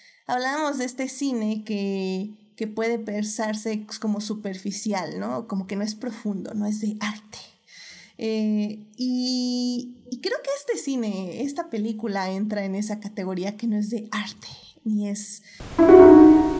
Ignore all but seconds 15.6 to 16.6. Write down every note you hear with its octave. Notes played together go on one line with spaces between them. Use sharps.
E4
F#4
D#4